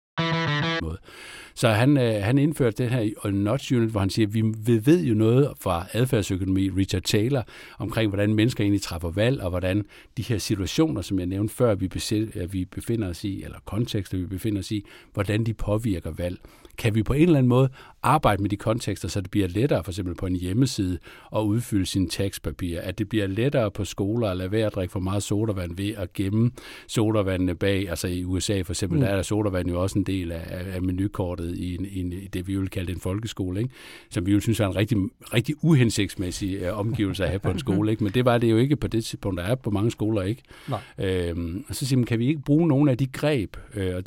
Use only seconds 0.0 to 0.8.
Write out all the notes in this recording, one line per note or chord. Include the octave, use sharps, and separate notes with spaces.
E3
E3
D3
E3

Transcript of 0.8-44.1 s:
måde. Så han, øh, han indførte det her notch unit, hvor han siger, at vi ved jo noget fra adfærdsøkonomi, Richard Taylor, omkring hvordan mennesker egentlig træffer valg, og hvordan de her situationer, som jeg nævnte før, vi, besæt, øh, vi befinder os i, eller kontekster, vi befinder os i, hvordan de påvirker valg. Kan vi på en eller anden måde arbejde med de kontekster, så det bliver lettere for eksempel på en hjemmeside at udfylde sine tekstpapirer, at det bliver lettere på skoler at lade være at drikke for meget sodavand ved at gemme sodavandene bag, altså i USA for eksempel, mm. der er der sodavand jo også en del af, af menukortet i, en, i, en, det, vi vil kalde en folkeskole, ikke? som vi jo synes er en rigtig, rigtig uhensigtsmæssig uh, omgivelse at have på en skole, ikke? men det var det jo ikke på det tidspunkt, der er på mange skoler ikke. Nej. Øhm, og så siger man, kan vi ikke bruge nogle af de greb, øh, og